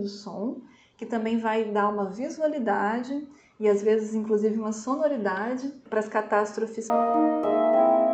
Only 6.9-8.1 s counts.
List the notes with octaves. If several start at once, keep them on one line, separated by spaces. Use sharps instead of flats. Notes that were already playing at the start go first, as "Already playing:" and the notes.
Already playing: A#3 D#5
D#4
G#3 E5
C4 E4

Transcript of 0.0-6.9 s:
e do som, que também vai dar uma visualidade e às vezes inclusive uma sonoridade para as catástrofes